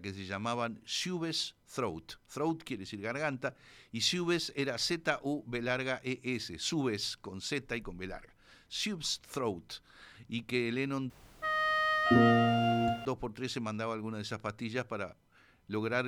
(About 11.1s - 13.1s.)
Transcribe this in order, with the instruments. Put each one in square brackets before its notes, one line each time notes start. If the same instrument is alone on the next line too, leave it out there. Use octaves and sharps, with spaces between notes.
[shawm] D#5
[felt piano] A#2 A#3 [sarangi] F5